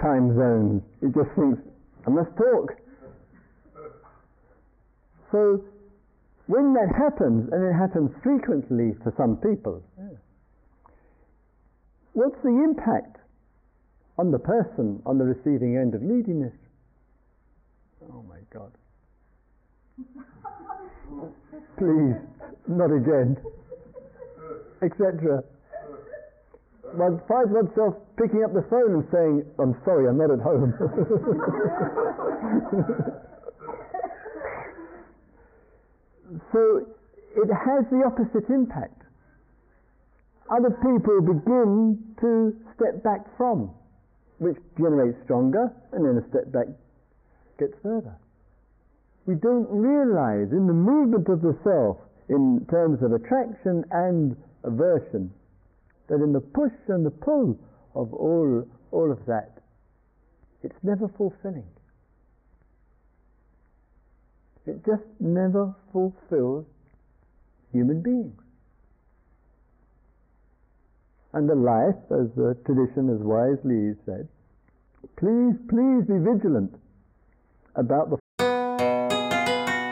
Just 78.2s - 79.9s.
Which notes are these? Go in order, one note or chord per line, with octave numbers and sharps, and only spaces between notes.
B3
B2
G#4
F4
B4
F#4